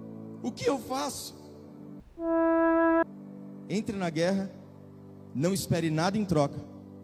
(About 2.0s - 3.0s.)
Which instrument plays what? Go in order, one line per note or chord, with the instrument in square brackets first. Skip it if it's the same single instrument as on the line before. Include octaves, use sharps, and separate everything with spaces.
[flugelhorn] E4